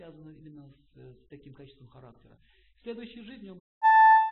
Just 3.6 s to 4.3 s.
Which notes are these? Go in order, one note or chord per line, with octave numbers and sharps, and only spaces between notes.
A5